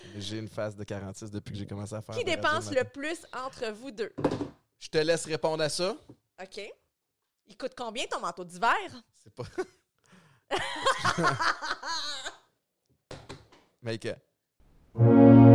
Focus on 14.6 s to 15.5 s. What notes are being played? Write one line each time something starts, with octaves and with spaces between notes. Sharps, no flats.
A#2 A#3 C#4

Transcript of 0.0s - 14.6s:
Mais J'ai une phase de 46 depuis que j'ai commencé à faire. Qui dépense le plus entre vous deux? Je te laisse répondre à ça. OK. Il coûte combien ton manteau d'hiver? C'est pas. Maïka,